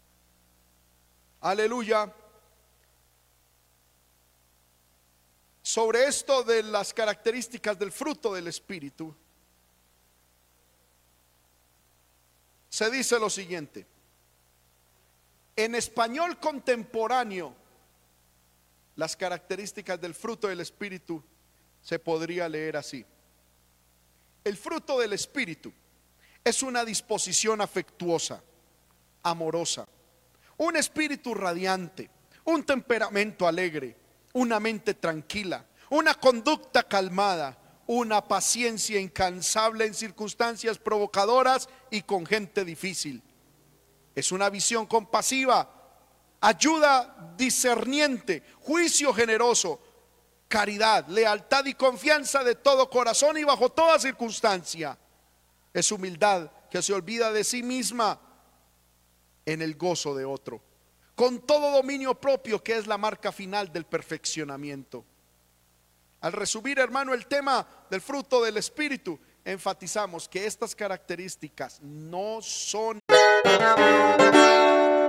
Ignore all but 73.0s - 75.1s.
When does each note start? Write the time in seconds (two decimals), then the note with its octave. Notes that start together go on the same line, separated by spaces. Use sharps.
73.09 G#4 B4 D#5
73.44 F#3 G3 A#3
73.59 A3
73.77 G2 G#3 D4
74.19 G3 A3 C5
74.32 A3 D4 F#4